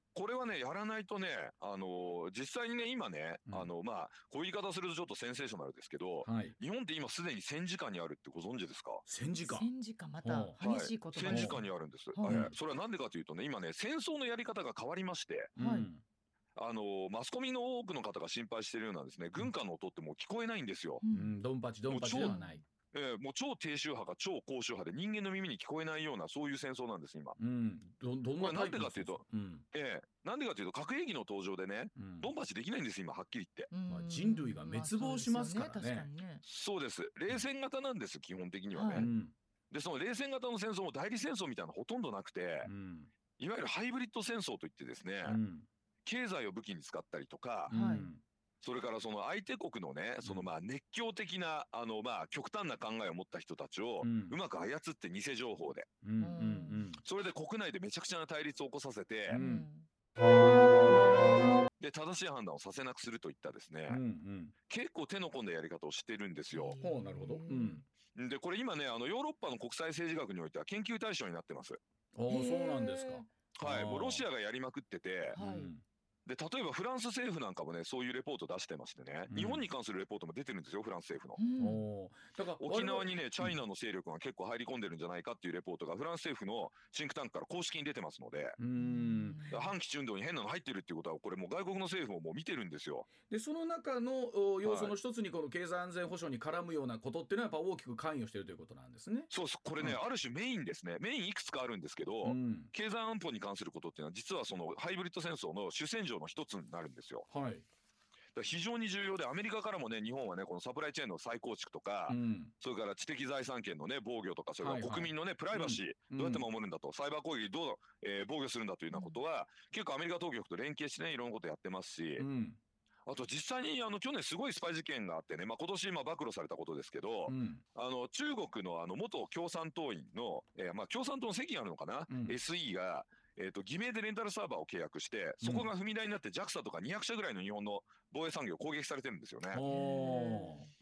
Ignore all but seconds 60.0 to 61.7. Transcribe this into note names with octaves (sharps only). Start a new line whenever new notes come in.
A#2 B4
B3
A#2
G3
A#2 C5
B3